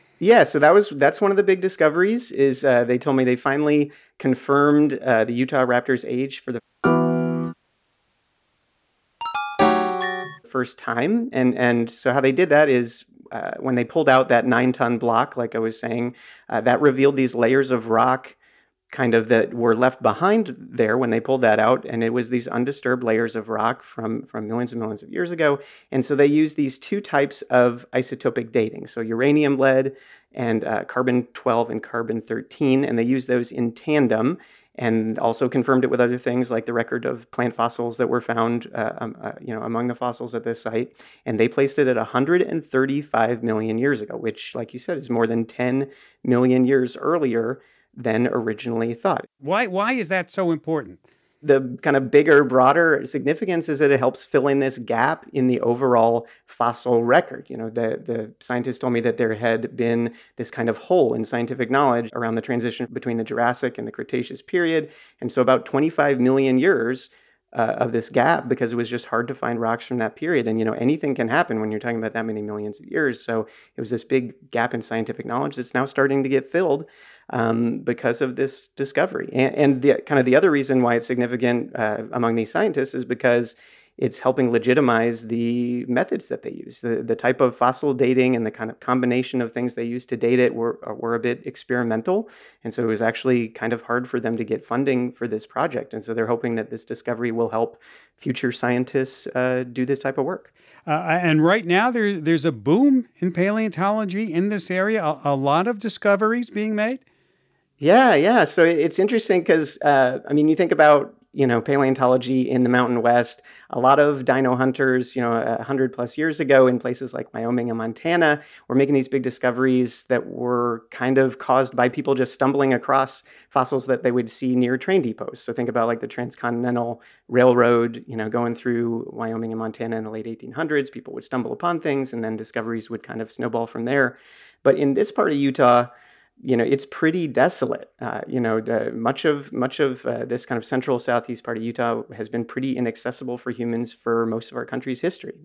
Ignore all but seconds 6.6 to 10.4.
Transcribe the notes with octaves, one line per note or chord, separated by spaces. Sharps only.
E3 B3 E4 F#4 D6 F6
A#5 E6
G#5 D6 F6
F#3 A3 D#4 G4 C#5
C#6 A6 A#6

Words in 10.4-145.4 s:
first time, and and so how they did that is uh, when they pulled out that nine ton block, like I was saying, uh, that revealed these layers of rock, kind of that were left behind there when they pulled that out, and it was these undisturbed layers of rock from from millions and millions of years ago, and so they used these two types of isotopic dating, so uranium lead and uh, carbon 12 and carbon 13, and they used those in tandem and also confirmed it with other things like the record of plant fossils that were found uh, um, uh, you know among the fossils at this site and they placed it at 135 million years ago which like you said is more than 10 million years earlier than originally thought Why? Why is that so important? the kind of bigger, broader significance is that it helps fill in this gap in the overall fossil record. You know, the, the scientists told me that there had been this kind of hole in scientific knowledge around the transition between the Jurassic and the Cretaceous period. And so about 25 million years uh, of this gap because it was just hard to find rocks from that period. And, you know, anything can happen when you're talking about that many millions of years. So it was this big gap in scientific knowledge that's now starting to get filled um, because of this discovery. And, and the, kind of the other reason why it's significant uh, among these scientists is because it's helping legitimize the methods that they use. The, the type of fossil dating and the kind of combination of things they use to date it were, were a bit experimental. And so it was actually kind of hard for them to get funding for this project. And so they're hoping that this discovery will help future scientists uh, do this type of work. Uh, and right now, there, there's a boom in paleontology in this area. A, a lot of discoveries being made. Yeah, yeah. So it's interesting because uh, I mean, you think about you know, paleontology in the Mountain West. A lot of dino hunters, you know, hundred plus years ago in places like Wyoming and Montana were making these big discoveries that were kind of caused by people just stumbling across fossils that they would see near train depots. So think about like the Transcontinental Railroad, you know, going through Wyoming and Montana in the late 1800s. People would stumble upon things and then discoveries would kind of snowball from there. But in this part of Utah, you know it's pretty desolate. Uh, you know, the, much of much of uh, this kind of central southeast part of Utah has been pretty inaccessible for humans for most of our country's history.